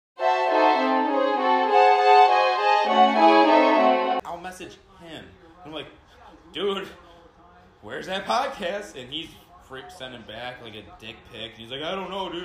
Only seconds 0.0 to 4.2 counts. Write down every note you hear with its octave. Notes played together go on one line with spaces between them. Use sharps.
F#4 C5 E5 A5
D#4 F#4 A4 C5 E5
C4 D#4 A4
C#4 G#4 C5
C4 F#4 A4
G#4 C5 F#5 A5
G#4 C5 F#5 A5
F#4 C5 D#5 G#5
G#4 D#5 A5
A3 C#4 F#4 C#5 F#5
E4 G#4 C#5 G#5
C4 D#4 A4 C#5 E5
A3 C4 F#4